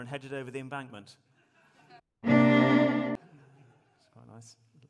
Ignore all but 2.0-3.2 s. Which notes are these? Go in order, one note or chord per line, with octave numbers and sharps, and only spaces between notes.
C3 A#3 D4